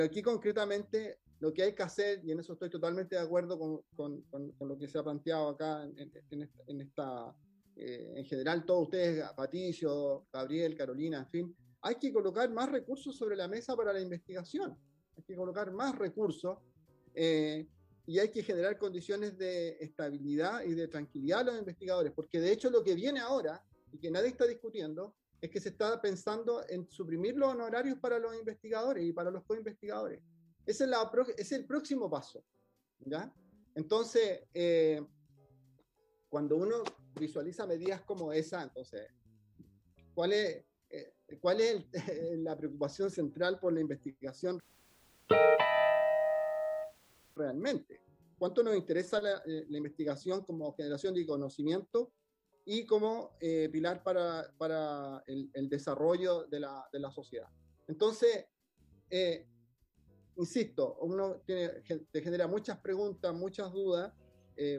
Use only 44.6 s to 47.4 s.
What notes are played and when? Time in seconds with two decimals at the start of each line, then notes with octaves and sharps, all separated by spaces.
45.31 A4 A#4 D#5 G5
45.60 D#5 E5 G5 A5 B5